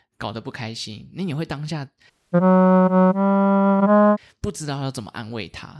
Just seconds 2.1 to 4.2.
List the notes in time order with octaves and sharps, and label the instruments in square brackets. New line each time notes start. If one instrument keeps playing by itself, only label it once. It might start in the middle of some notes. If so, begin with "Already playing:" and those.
[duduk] F3
F#3
F#3
G3
G3
G#3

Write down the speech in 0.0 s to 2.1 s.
搞得不开心，那你会当下